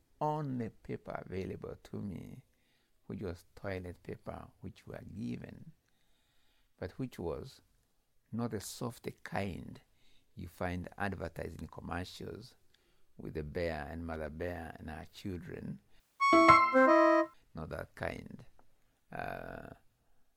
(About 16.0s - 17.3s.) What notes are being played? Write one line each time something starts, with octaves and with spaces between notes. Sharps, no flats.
C#6
E4
C6 E6 C7
C4 C5
E4 D#5